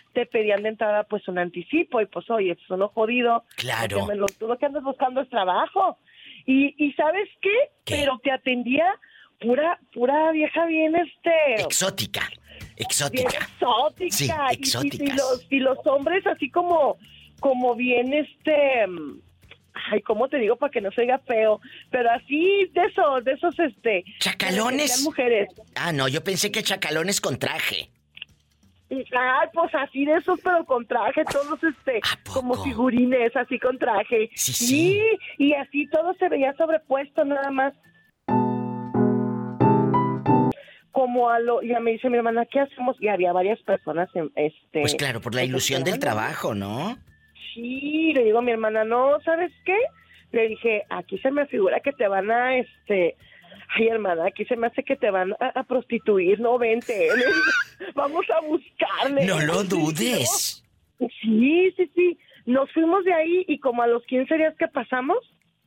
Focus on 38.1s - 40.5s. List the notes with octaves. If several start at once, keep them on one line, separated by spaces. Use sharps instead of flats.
B2 G#3 B3 A5
B2 G#3 B3
C3 E3 G#3 A5
B5
C3 D#3 G3 B3 A5